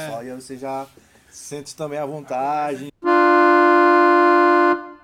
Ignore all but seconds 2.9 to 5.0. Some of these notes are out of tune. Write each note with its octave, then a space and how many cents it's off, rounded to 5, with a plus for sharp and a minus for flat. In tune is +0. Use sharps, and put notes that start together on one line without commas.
D4 +20 F4 +0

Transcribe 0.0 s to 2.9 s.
pessoal, e aí você já sente também à vontade.